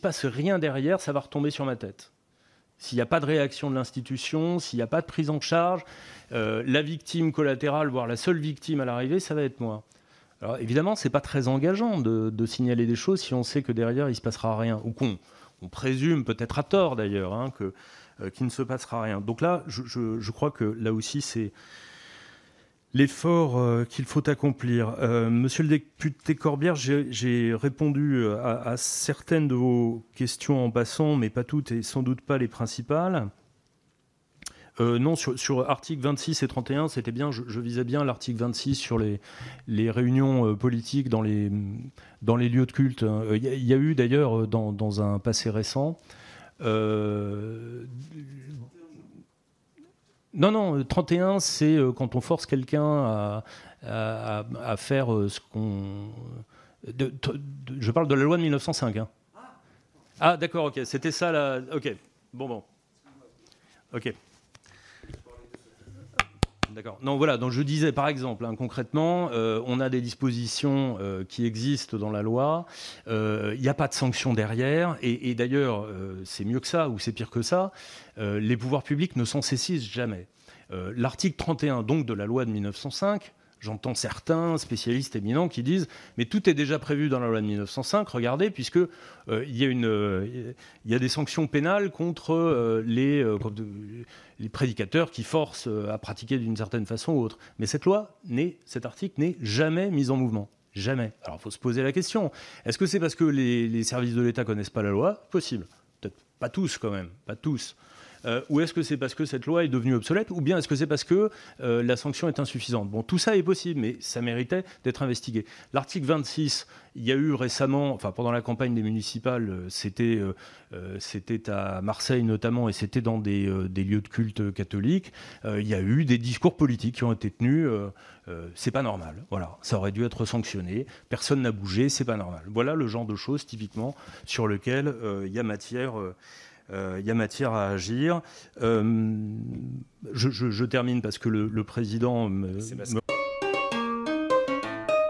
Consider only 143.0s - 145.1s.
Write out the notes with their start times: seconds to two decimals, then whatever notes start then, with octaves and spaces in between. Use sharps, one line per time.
143.09 C#5
143.42 G4
143.54 C#5
143.72 A#3
144.06 D#4
144.30 C5
144.48 C#4
144.63 A2
144.89 D#5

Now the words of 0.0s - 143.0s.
se passe rien derrière, ça va retomber sur ma tête. S'il n'y a pas de réaction de l'institution, s'il n'y a pas de prise en charge, euh, la victime collatérale, voire la seule victime à l'arrivée, ça va être moi. Alors évidemment, c'est pas très engageant de, signaler des choses si on sait que derrière il se passera rien, ou qu'on on présume peut-être à tort d'ailleurs hein, euh, qu'il ne se passera rien. Donc là, je, crois que là aussi, c'est l'effort euh, qu'il faut accomplir. Euh, monsieur le député Corbière, j'ai répondu à, certaines de vos questions en passant, mais pas toutes et sans doute pas les principales. non, sur, article 26 et 31, c'était bien, je, visais bien l'article 26 sur les, réunions politiques dans les, lieux de culte. Il y, a eu d'ailleurs dans, un passé récent euh, non, non, 31, c'est euh, quand on force quelqu'un à, à, faire euh, ce qu'on. je parle de la loi de 1905. Hein. Ah, d'accord, ok, c'était ça la. Ok, bon, bon. Ok. D'accord. Non, voilà. Donc je disais, par exemple, hein, concrètement, euh, on a des dispositions euh, qui existent dans la loi. Il euh, n'y a pas de sanction derrière. Et, d'ailleurs, c'est mieux que ça ou c'est pire que ça. les pouvoirs publics ne s'en saisissent jamais. L'article 31 donc de la loi de 1905 j'entends certains spécialistes éminents qui disent mais tout est déjà prévu dans la loi de 1905, regardez, puisque il, y a une, il y a des sanctions pénales contre les, les prédicateurs qui forcent à pratiquer d'une certaine façon ou autre. Mais cette loi, cet article n'est jamais mis en mouvement. Jamais. Alors il faut se poser la question. Est-ce que c'est parce que les, les services de l'État connaissent pas la loi? Possible. Peut-être pas tous quand même, pas tous. Euh, ou est-ce que c'est parce que cette loi est devenue obsolète Ou bien est-ce que c'est parce que euh, la sanction est insuffisante? Bon, tout ça est possible, mais ça méritait d'être investigué. L'article 26, il y a eu récemment, enfin pendant la campagne des municipales, euh, c'était à Marseille notamment, et c'était dans des, des, lieux de culte catholiques, il y a eu des discours politiques qui ont été tenus. c'est pas normal. Voilà, ça aurait dû être sanctionné. Personne n'a bougé, c'est pas normal. Voilà le genre de choses typiquement sur lequel il y a matière il y a matière à agir. Euh, je, termine parce que le, président me,